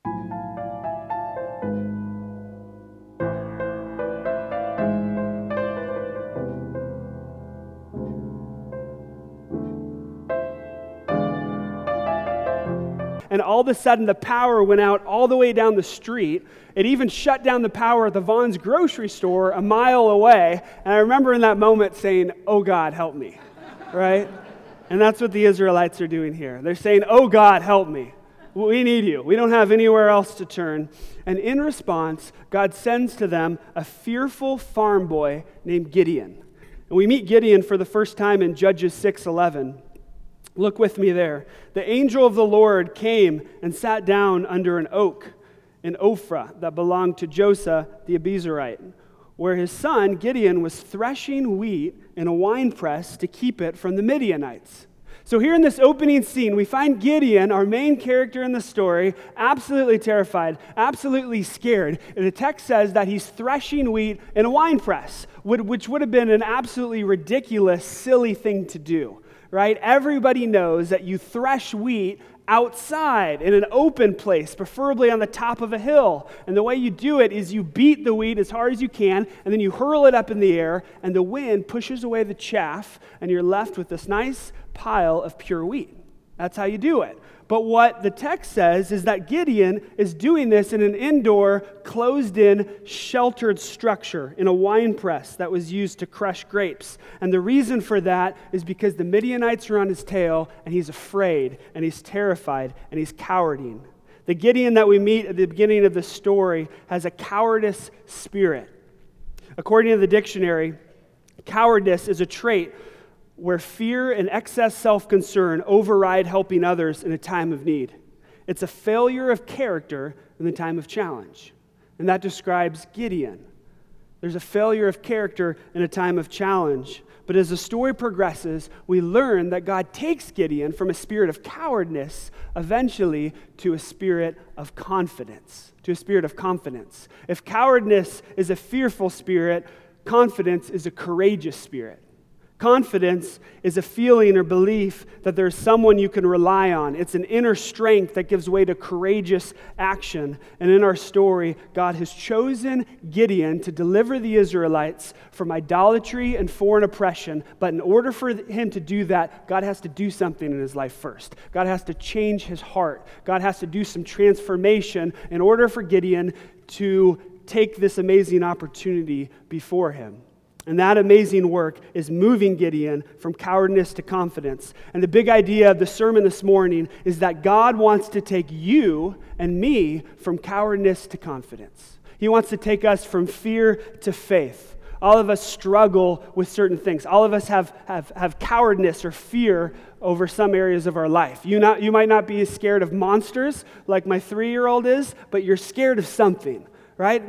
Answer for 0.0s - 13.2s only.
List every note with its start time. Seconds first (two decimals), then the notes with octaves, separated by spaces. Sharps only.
0.05 B1 A2 F3 G#5 B5
0.31 F5 A5
0.57 D5 F5
0.84 E5 G#5
1.10 F5 A5
1.36 C5
1.62 G#1 G#2 G#3 B4
3.20 A1 A2 E3 C5
3.60 C5
3.99 B4 D5
4.25 C5 E5
4.51 D5 F5
4.78 A1 G#2 G#3 C5 E5
5.17 C5
5.50 D5
5.57 C5
5.77 B4
5.88 C5
5.96 B4
6.15 C5
6.36 E1 E2 C3 B4
6.75 C5
7.93 D2 C3 G#3
8.72 C5
9.50 E2 D3 A3
10.29 C5 E5
11.08 E1 E2 D3 G#3 D5 F5
11.87 D5 F5
12.06 E5 G#5
12.26 D5 F5
12.46 C5 E5
12.66 F2 C3 F3 C5
12.99 D5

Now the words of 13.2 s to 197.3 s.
And all of a sudden, the power went out all the way down the street. It even shut down the power at the Vons grocery store a mile away. And I remember in that moment saying, Oh God, help me. right? And that's what the Israelites are doing here. They're saying, Oh God, help me. We need you. We don't have anywhere else to turn. And in response, God sends to them a fearful farm boy named Gideon. And we meet Gideon for the first time in Judges 6:11. Look with me there. The angel of the Lord came and sat down under an oak in Ophrah that belonged to Joshua the Abiezrite, where his son Gideon was threshing wheat in a winepress to keep it from the Midianites. So, here in this opening scene, we find Gideon, our main character in the story, absolutely terrified, absolutely scared. And the text says that he's threshing wheat in a wine press, which would have been an absolutely ridiculous, silly thing to do, right? Everybody knows that you thresh wheat outside in an open place, preferably on the top of a hill. And the way you do it is you beat the wheat as hard as you can, and then you hurl it up in the air, and the wind pushes away the chaff, and you're left with this nice pile of pure wheat. That's how you do it. But what the text says is that Gideon is doing this in an indoor, closed in, sheltered structure in a wine press that was used to crush grapes. And the reason for that is because the Midianites are on his tail, and he's afraid, and he's terrified, and he's cowarding. The Gideon that we meet at the beginning of the story has a cowardice spirit. According to the dictionary, cowardice is a trait where fear and excess self concern override helping others in a time of need. It's a failure of character in the time of challenge. And that describes Gideon. There's a failure of character in a time of challenge. But as the story progresses, we learn that God takes Gideon from a spirit of cowardness eventually to a spirit of confidence. To a spirit of confidence. If cowardness is a fearful spirit, confidence is a courageous spirit. Confidence is a feeling or belief that there's someone you can rely on. It's an inner strength that gives way to courageous action. And in our story, God has chosen Gideon to deliver the Israelites from idolatry and foreign oppression. But in order for him to do that, God has to do something in his life first. God has to change his heart. God has to do some transformation in order for Gideon to take this amazing opportunity before him. And that amazing work is moving Gideon from cowardice to confidence. And the big idea of the sermon this morning is that God wants to take you and me from cowardice to confidence. He wants to take us from fear to faith. All of us struggle with certain things. All of us have, have, have cowardice or fear over some areas of our life. You, not, you might not be scared of monsters like my three year old is, but you're scared of something right?